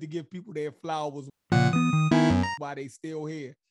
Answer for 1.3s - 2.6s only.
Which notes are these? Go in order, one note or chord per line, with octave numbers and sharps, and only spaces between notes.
A#2 C#3 F3 F#5
E3 B3 D#6
D#3
D#3 B3 E4 G#5
F#2
A#5